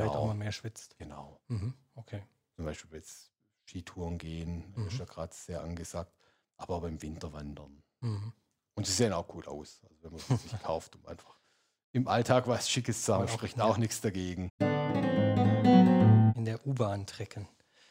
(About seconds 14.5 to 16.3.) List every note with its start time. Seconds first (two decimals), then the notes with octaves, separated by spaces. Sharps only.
14.60 D3 B3 D4
14.89 E3
14.95 C#4
15.03 C4
15.16 G#2
15.36 B3
15.44 A2 C4
15.64 B3
15.73 F#3
15.86 C4
16.00 A2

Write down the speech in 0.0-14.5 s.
vielleicht auch mal mehr schwitzt. Genau. Mhm. Okay. Zum Beispiel jetzt Skitouren gehen, mhm. ist ja gerade sehr angesagt, aber auch beim Winterwandern. Mhm. Und sie sehen auch gut aus, also wenn man sie sich kauft, um einfach im Alltag was Schickes zu haben, spricht auch, auch nichts dagegen.